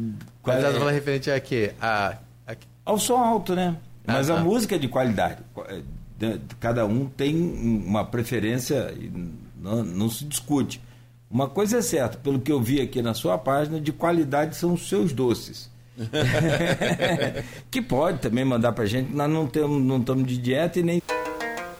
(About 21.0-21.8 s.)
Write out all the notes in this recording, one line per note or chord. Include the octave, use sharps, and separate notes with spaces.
D#3 A4 B4
D#3
A#3
F3